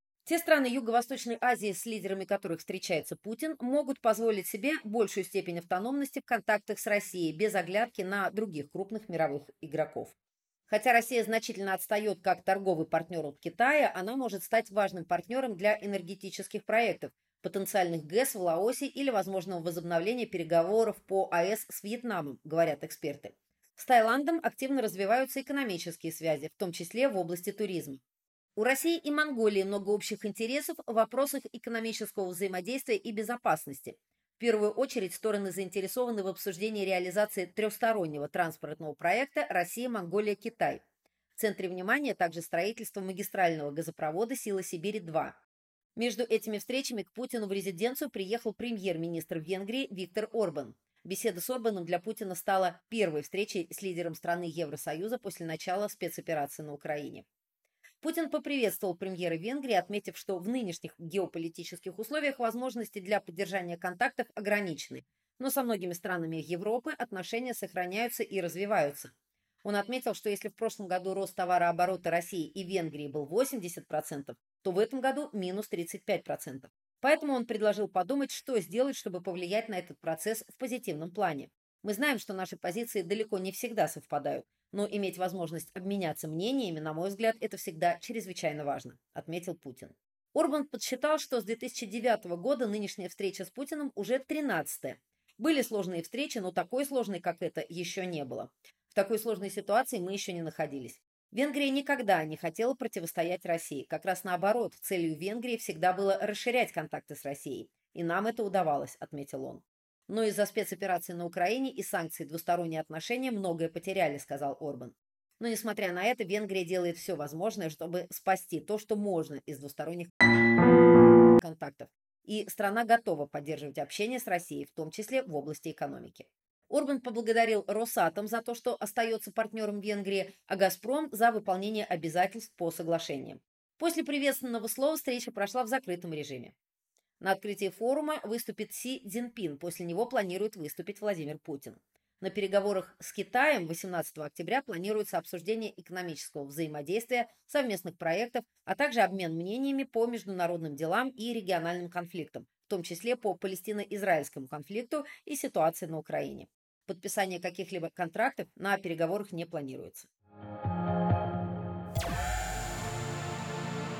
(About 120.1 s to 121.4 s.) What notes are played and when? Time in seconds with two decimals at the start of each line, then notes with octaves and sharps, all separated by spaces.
120.21 A#2 B6
120.58 F3 B3
120.95 A#2